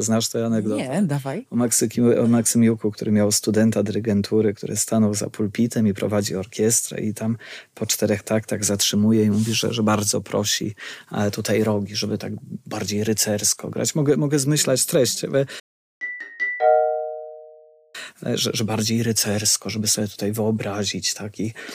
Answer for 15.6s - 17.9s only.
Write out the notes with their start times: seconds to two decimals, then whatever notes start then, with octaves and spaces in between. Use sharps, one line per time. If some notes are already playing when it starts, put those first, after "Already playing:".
16.01 B6
16.20 A#6
16.40 B6
16.60 A#4 D#5 F#5